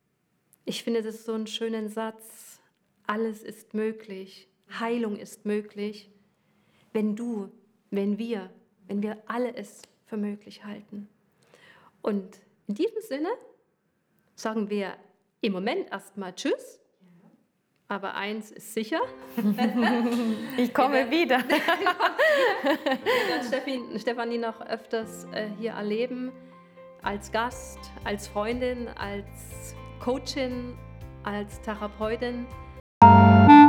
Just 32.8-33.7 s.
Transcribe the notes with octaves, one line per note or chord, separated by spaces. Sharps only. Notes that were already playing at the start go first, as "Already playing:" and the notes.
G2 A3 F5 A#5
D4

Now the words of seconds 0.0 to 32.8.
ich finde das so einen schönen Satz. Alles ist möglich. Heilung ist möglich, wenn du, wenn wir, wenn wir alle es für möglich halten. Und in diesem Sinne sagen wir im Moment erstmal Tschüss. Aber eins ist sicher. ich komme wieder. wir werden Stefanie noch öfters äh, hier erleben. Als Gast, als Freundin, als Coachin, als Therapeutin